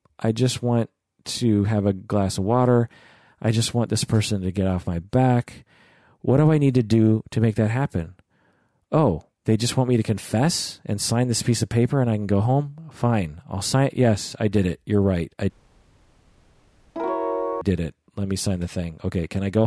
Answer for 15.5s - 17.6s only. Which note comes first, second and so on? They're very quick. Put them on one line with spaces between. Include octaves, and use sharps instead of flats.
E4 A#4 F#4 C#5